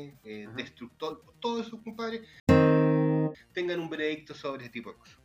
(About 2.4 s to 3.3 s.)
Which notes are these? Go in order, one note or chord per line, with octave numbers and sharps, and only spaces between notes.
D#3 C4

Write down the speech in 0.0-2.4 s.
eh. Destructor, todos esos compadres